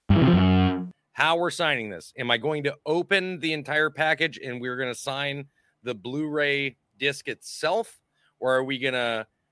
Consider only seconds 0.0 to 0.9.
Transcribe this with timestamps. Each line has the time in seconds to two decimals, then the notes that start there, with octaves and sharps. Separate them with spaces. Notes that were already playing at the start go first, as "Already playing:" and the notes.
0.10 G2
0.16 E3
0.22 C3
0.27 F3
0.33 F#2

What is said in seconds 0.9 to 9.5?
how we're signing this. Am I going to open the entire package and we're going to sign the Blu-ray disc itself, or are we going to